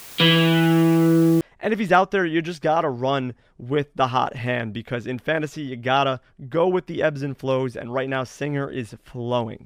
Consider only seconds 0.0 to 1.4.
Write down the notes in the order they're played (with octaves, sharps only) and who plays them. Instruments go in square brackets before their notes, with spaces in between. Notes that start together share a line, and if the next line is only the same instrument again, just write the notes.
[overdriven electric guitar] E3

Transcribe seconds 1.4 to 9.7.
And if he's out there, you just got to run with the hot hand because in fantasy, you got to go with the ebbs and flows. And right now, Singer is flowing.